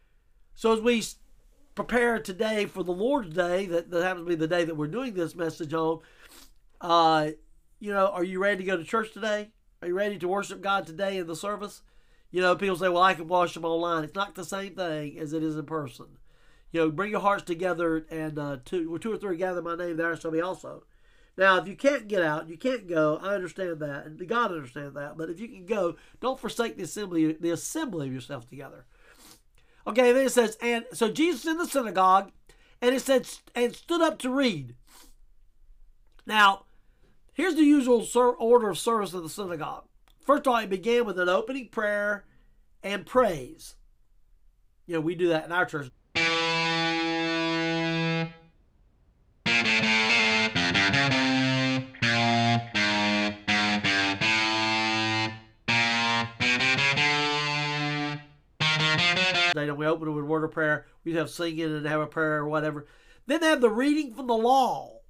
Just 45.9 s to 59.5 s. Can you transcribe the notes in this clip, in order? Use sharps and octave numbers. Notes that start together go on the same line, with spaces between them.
E3
A#2
A2
A2
A#2
A2
F2
G2
C#3
C3
A#2
G#2
G#2
G2
A2
A#2
B2
C3
C#3
D3
D#3
D#3
F3
F#3
F3